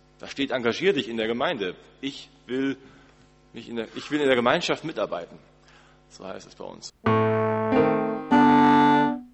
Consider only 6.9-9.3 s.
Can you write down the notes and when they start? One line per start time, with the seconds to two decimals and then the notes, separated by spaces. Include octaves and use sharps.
7.06 A2 A3
7.72 D#3 C4
8.32 D3 B3 D4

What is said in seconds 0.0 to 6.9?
Da steht, engagier dich in der Gemeinde. Ich will, mich in der, ich will in der Gemeinschaft mitarbeiten. So heißt es bei uns.